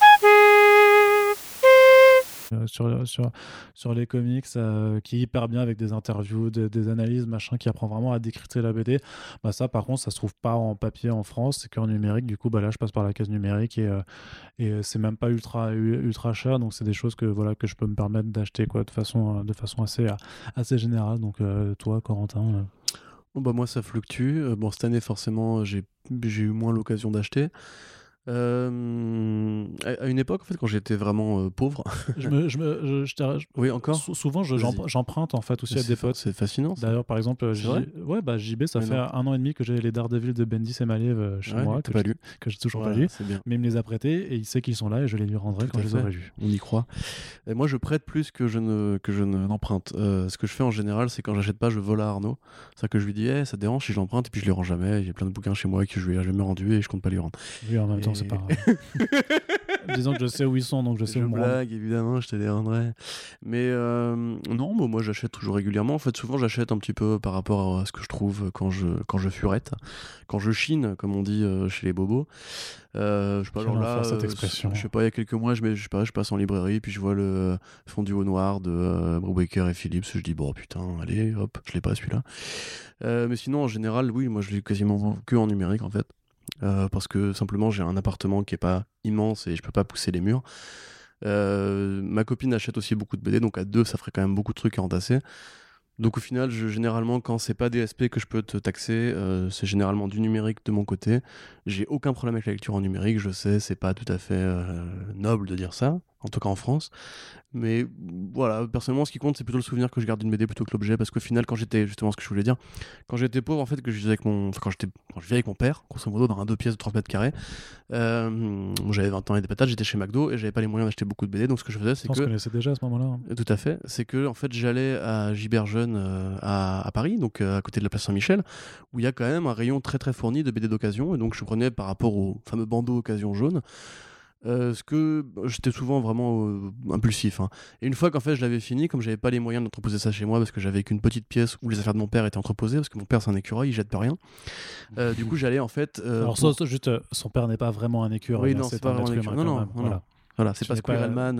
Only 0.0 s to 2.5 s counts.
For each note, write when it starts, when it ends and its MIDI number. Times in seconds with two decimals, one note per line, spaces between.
0.01 0.14 80
0.22 1.32 68
1.63 2.17 72